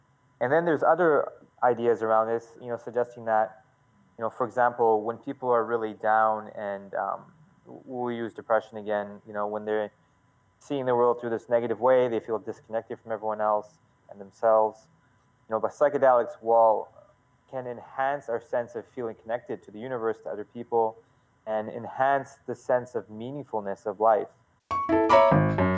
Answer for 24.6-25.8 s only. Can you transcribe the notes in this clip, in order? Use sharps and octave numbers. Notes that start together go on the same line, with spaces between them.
C#6
E4 A4
C#5 E5 A#5 B5 D6
G#1
F#2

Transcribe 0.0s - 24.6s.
and then there's other ideas around this, you know, suggesting that, you know, for example, when people are really down and um, we'll use depression again, you know, when they're seeing the world through this negative way, they feel disconnected from everyone else and themselves. You know, but psychedelics, while can enhance our sense of feeling connected to the universe, to other people, and enhance the sense of meaningfulness of life.